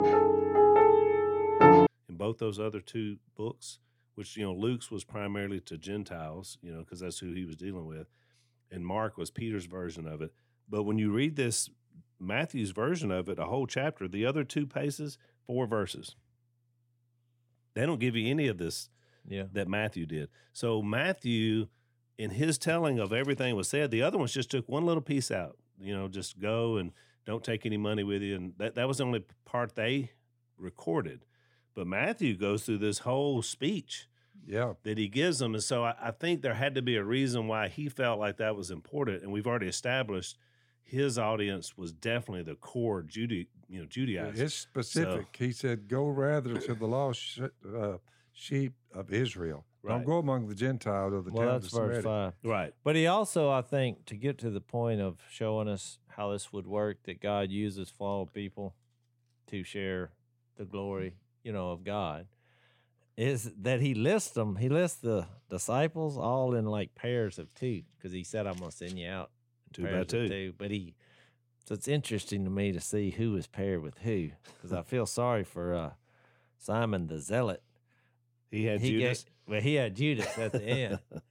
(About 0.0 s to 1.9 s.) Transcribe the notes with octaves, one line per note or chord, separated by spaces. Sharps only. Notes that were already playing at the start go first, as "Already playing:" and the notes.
Already playing: F#2 D#3 G#4
A4
G#4
A4
F#2 D3 F3 A4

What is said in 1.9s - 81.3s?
in both those other two books, which you know Luke's was primarily to Gentiles, you know, because that's who he was dealing with, and Mark was Peter's version of it. But when you read this Matthew's version of it, a whole chapter, the other two paces, four verses. They don't give you any of this Yeah. that Matthew did. So Matthew, in his telling of everything was said, the other ones just took one little piece out. You know, just go and don't take any money with you, and that that was the only part they recorded. But Matthew goes through this whole speech Yeah, that he gives them, and so I, I think there had to be a reason why he felt like that was important. And we've already established his audience was definitely the core Judy, you know, Judaizers. it's specific. he said, "Go rather to the lost uh, sheep of Israel. Right. Don't go among the Gentiles of the Well, towns that's of verse five. right. But he also, I think, to get to the point of showing us how this would work, that God uses flawed people to share the glory, you know, of God, is that he lists them. He lists the disciples all in like pairs of two, because he said, "I'm gonna send you out in Two by of two. But he, so it's interesting to me to see who is paired with who, because I feel sorry for uh, Simon the Zealot He had he Judas. Gave, well, he had Judas at the end,